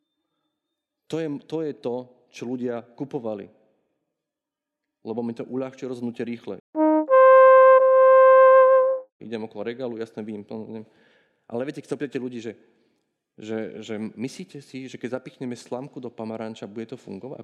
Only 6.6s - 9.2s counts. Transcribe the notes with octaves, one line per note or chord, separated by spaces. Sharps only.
D#4
C5
C5